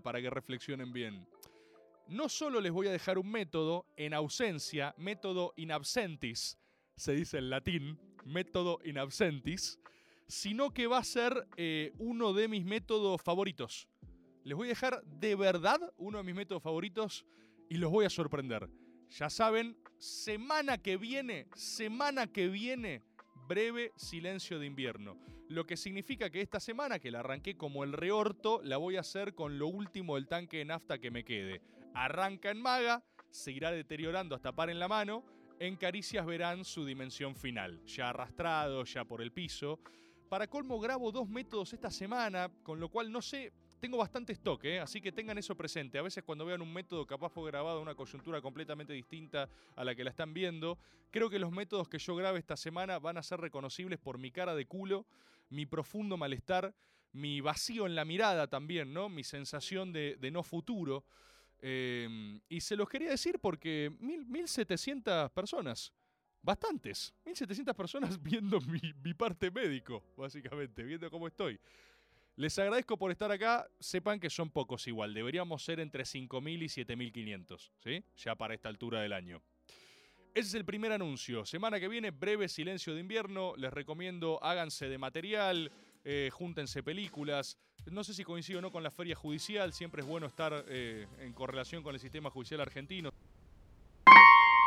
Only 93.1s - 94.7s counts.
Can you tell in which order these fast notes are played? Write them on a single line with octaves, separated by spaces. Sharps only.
C6 C#6 A#5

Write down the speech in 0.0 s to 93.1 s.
para que reflexionen bien. No solo les voy a dejar un método en ausencia, método in absentis, se dice en latín, método in absentis, sino que va a ser eh, uno de mis métodos favoritos. Les voy a dejar de verdad uno de mis métodos favoritos y los voy a sorprender. Ya saben, semana que viene, semana que viene, breve silencio de invierno. Lo que significa que esta semana, que la arranqué como el reorto, la voy a hacer con lo último del tanque de nafta que me quede. Arranca en maga, se irá deteriorando hasta par en la mano. En caricias verán su dimensión final, ya arrastrado, ya por el piso. Para colmo grabo dos métodos esta semana, con lo cual no sé, tengo bastante stock, ¿eh? así que tengan eso presente. A veces cuando vean un método capaz fue grabado una coyuntura completamente distinta a la que la están viendo, creo que los métodos que yo grabe esta semana van a ser reconocibles por mi cara de culo, mi profundo malestar, mi vacío en la mirada también, ¿no? Mi sensación de, no futuro. Eh, y se los quería decir porque mil, 1700 personas Bastantes, 1700 personas viendo mi, mi parte médico, básicamente, viendo cómo estoy. Les agradezco por estar acá. Sepan que son pocos igual. Deberíamos ser entre 5.000 y 7.500, ¿sí? Ya para esta altura del año. Ese es el primer anuncio. Semana que viene, breve silencio de invierno. Les recomiendo, háganse de material, eh, júntense películas. No sé si coincido o no con la feria judicial. Siempre es bueno estar eh, en correlación con el sistema judicial argentino.